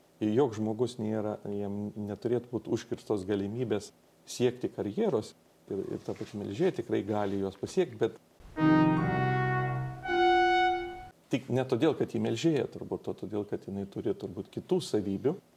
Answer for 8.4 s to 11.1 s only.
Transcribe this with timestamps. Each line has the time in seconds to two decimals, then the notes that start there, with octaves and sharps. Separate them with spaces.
8.57 F2 C3 D#3 D#4
8.97 C2 F#4 C#6
10.05 F4 F#5 G5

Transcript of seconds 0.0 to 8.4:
jog žmogus nėra, jam neturėtų būti užkirstos galimybės siekti karjeros ir, ir ta pati melžėja tikrai gali juos pasiekti, bet